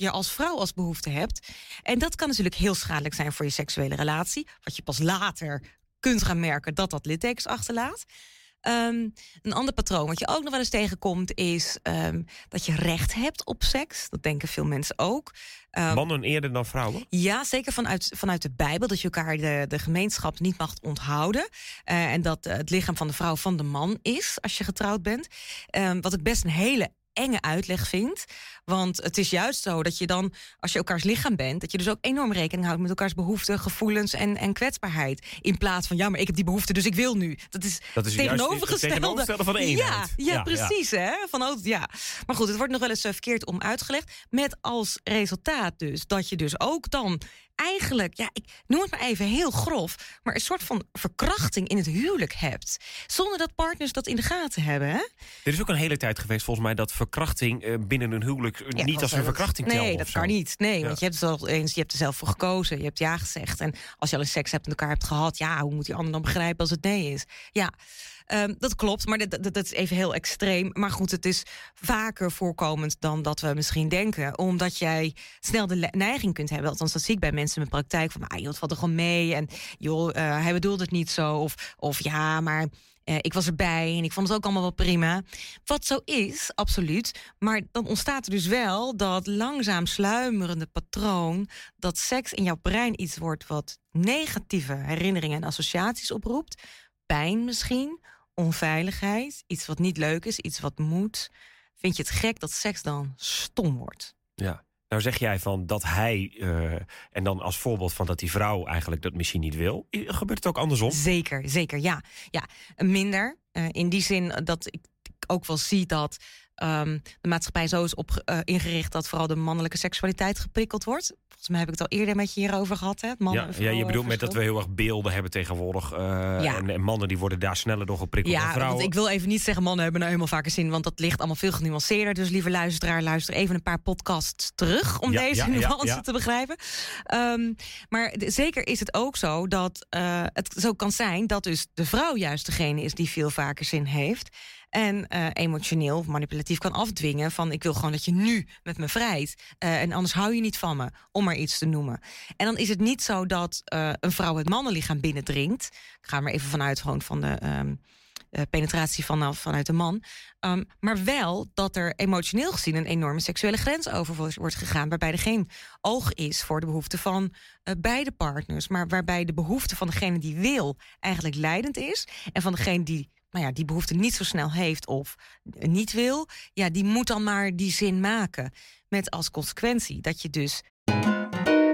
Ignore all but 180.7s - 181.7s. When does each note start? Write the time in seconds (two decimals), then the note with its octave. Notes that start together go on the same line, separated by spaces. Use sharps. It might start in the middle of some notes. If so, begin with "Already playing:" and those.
180.88 G#2 B2 B3 E4 G#4 G#5
181.04 G#3 B3 F4 C5
181.33 F3 F#3
181.46 D#4 E4 F#4 A#4 B4 D#5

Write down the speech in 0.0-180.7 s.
je als vrouw als behoefte hebt. En dat kan natuurlijk heel schadelijk zijn voor je seksuele relatie. Wat je pas later kunt gaan merken dat dat littekens achterlaat. Ehm, een ander patroon wat je ook nog wel eens tegenkomt is ehm, dat je recht hebt op seks. Dat denken veel mensen ook. Ehm, mannen eerder dan vrouwen. ja, zeker vanuit, vanuit de Bijbel. Dat je elkaar de, de gemeenschap niet mag onthouden. Eh, en dat eh, het lichaam van de vrouw van de man is als je getrouwd bent. Wat ik best een hele enge uitleg vind. Want het is juist zo dat je dan, als je elkaars lichaam bent, dat je dus ook enorm rekening houdt met elkaars behoeften, gevoelens en, en kwetsbaarheid. In plaats van, ja, maar ik heb die behoefte, dus ik wil nu. Dat is, Dat is tegenovergestelde. tegenovergestelde van de eenheid. Ja, ja, Ja, precies. Hè? Van, oh, ja. Maar goed, het wordt nog wel eens eh, verkeerd om uitgelegd. Met als resultaat dus dat je dus ook dan eigenlijk, ja, ik noem het maar even heel grof, maar een soort van verkrachting in het huwelijk hebt. Zonder dat partners dat in de gaten hebben. Hè? Er is ook een hele tijd geweest volgens mij dat verkrachting eh, binnen een huwelijk eh, Ja, niet als een verkrachting telt. Nee, dat kan niet. Nee, Ja. want je hebt, het al eens, je hebt er zelf voor gekozen. Je hebt ja gezegd. En als je al eens seks hebt en elkaar hebt gehad... ja, hoe moet die ander dan begrijpen als het nee is? Ja, ehm, dat klopt. Maar dat, dat, is even heel extreem. Maar goed, het is vaker voorkomend dan dat we misschien denken. Omdat jij snel de neiging kunt hebben... althans dat zie ik bij mensen in mijn praktijk... van ah, joh, valt er gewoon mee. En joh, eh, hij bedoelde het niet zo. Of, of ja, maar... eh, ik was erbij en ik vond het ook allemaal wel prima. Wat zo is, absoluut. Maar dan ontstaat er dus wel dat langzaam sluimerende patroon... dat seks in jouw brein iets wordt wat negatieve herinneringen en associaties oproept. Pijn misschien, onveiligheid, iets wat niet leuk is, iets wat moet. Vind je het gek dat seks dan stom wordt? Ja. Nou zeg jij van dat hij, eh, en dan als voorbeeld van dat die vrouw eigenlijk dat misschien niet wil. Gebeurt het ook andersom? Zeker, zeker, ja. ja minder. eh, in die zin dat ik ook wel zie dat ehm, de maatschappij zo is op, eh, ingericht dat vooral de mannelijke seksualiteit geprikkeld wordt. Volgens mij heb ik het al eerder met je hierover gehad. Hè? Mannen Ja, je bedoelt met vrouwen dat we heel erg beelden hebben tegenwoordig. eh, Ja. en, en mannen die worden daar sneller door geprikkeld dan Ja, vrouwen. want ik wil even niet zeggen mannen hebben nou helemaal vaker zin, want dat ligt allemaal veel genuanceerder. Dus lieve luisteraar, luister even een paar podcasts terug om Ja, deze nuance te begrijpen. Ehm, maar zeker is het ook zo dat eh, het zo kan zijn dat dus de vrouw juist degene is die veel vaker zin heeft. En eh, emotioneel of manipulatief kan afdwingen van ik wil gewoon dat je nu met me vrijt. eh, en anders hou je niet van me, om maar iets te noemen. En dan is het niet zo dat eh, een vrouw het mannenlichaam binnendringt. Ik ga maar even vanuit gewoon van de ehm, eh, penetratie vanaf, vanuit de man. Ehm, maar wel dat er emotioneel gezien een enorme seksuele grens over wordt- gegaan. Waarbij er geen oog is voor de behoeften van beide partners. Maar waarbij de behoefte van degene die wil eigenlijk leidend is. En van degene die ja, die behoefte niet zo snel heeft of niet wil. Ja, die moet dan maar die zin maken. Met als consequentie dat je dus